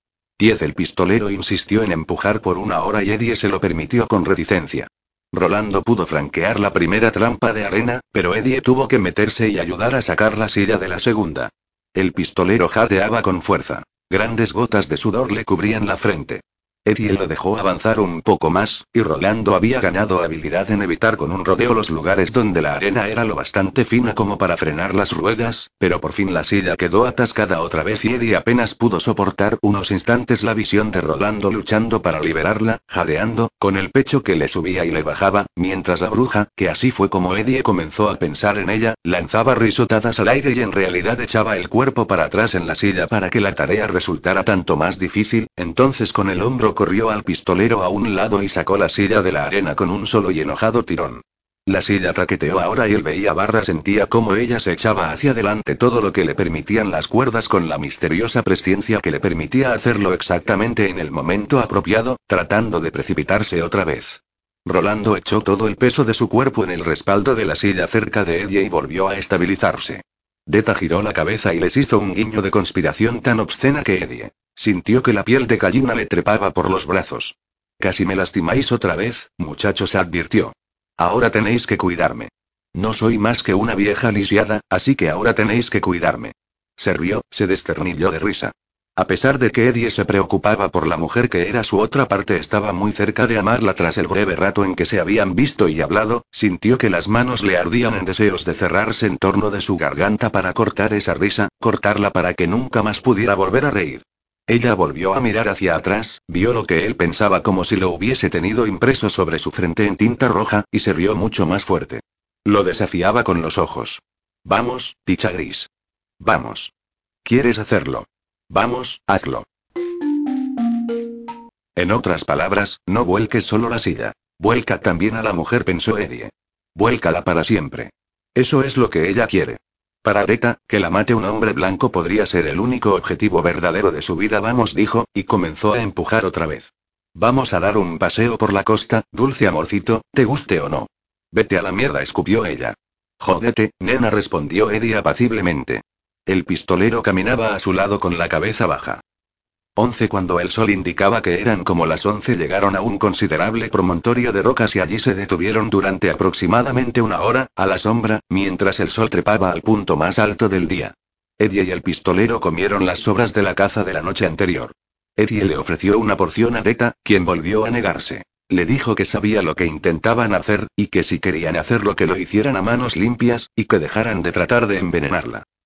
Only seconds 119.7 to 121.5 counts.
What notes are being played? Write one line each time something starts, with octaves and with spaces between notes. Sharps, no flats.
F4
D4
C4
A#3
A#4
A#5